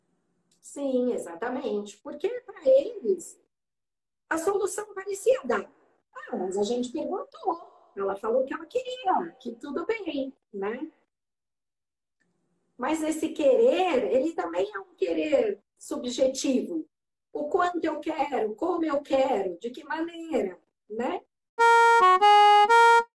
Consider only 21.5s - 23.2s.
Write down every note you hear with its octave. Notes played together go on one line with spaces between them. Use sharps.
A#4
F#4
G#4
A#4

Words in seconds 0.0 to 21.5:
Sim, exatamente. Porque para eles a solução parecia dar. Ah, mas a gente perguntou. Ela falou que ela queria, que tudo bem, né? Mas esse querer, ele também é um querer subjetivo o quanto eu quero, como eu quero, de que maneira, né?